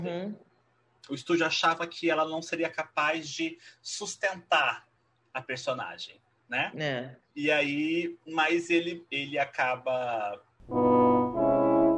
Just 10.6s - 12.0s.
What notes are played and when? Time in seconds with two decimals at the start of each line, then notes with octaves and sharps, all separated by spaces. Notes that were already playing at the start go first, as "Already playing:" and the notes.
10.70 G2 B2 B3 D#4 F4
11.34 C3 G#3 C#4 E4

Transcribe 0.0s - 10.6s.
Day. O estúdio achava que ela não seria capaz de sustentar a personagem né? É. E aí, mas ele, ele acaba,